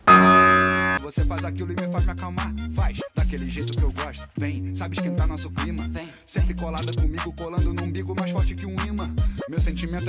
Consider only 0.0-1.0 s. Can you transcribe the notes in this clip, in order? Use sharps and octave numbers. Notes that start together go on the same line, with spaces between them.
F#2 D#6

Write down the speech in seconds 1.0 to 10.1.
você faz aquilo e me faz me acalmar. Faz daquele jeito que eu gosto. Vem, sabe esquentar nosso clima. Vem. Sempre colada comigo, colando no umbigo mais forte que um imã. Meu sentimento